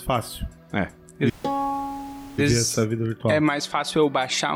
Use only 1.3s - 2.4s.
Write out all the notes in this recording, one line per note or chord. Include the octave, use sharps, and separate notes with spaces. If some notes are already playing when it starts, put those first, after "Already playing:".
C#4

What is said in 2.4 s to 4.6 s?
vezes essa vida virtual. é mais fácil eu baixar